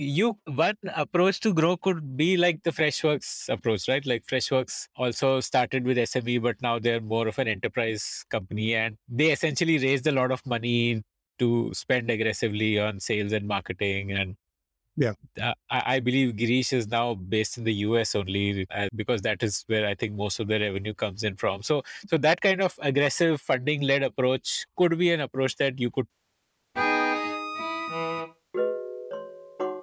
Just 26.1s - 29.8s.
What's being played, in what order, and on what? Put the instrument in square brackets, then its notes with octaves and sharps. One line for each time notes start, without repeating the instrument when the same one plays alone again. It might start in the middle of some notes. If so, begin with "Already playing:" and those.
[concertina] B3 G5 [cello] D#4 G#4
[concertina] D#6
[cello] E4
E3
[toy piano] F#4 G#4 B4 D#5
C#5 C6
D#4 F#4 C#5 F#5 C6 D6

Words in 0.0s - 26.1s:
You one approach to grow could be like the Freshworks approach, right? Like Freshworks also started with SME, but now they're more of an enterprise company and they essentially raised a lot of money to spend aggressively on sales and marketing and yeah, uh, I, I, believe Girish is now based in the US only uh, because that is where I think most of the revenue comes in from. So, so that kind of aggressive funding-led approach could be an approach that you could